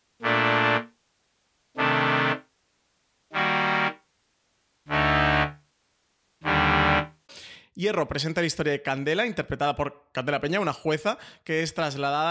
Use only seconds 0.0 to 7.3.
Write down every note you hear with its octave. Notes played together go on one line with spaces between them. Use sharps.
A#2 A3 D4
C3 D#3 A3 D4
D#3 G3 A#3 F#4
D2 D3 A3 D#4
D#2 D3 G3